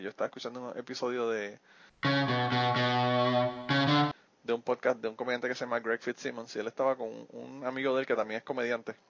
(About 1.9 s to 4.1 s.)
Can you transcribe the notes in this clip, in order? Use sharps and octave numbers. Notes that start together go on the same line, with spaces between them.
C#3
B2
B2
B2
C#3
D3